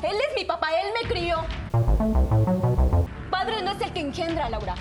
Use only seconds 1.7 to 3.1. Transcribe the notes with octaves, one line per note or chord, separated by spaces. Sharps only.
A#2
G#1
A3
C2
A2
F#3
B2
C2
F2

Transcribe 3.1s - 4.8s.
Padre no es el que engendra, Laura.